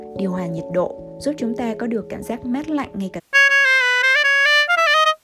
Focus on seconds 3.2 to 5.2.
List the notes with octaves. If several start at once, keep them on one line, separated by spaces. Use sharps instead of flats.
C#5
C#5
C5
B4
C5
D5
C#5
D5
F5
E5
D5
D#5
D#5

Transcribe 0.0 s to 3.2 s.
điều hòa nhiệt độ, giúp chúng ta có được cảm giác mát lạnh ngay cả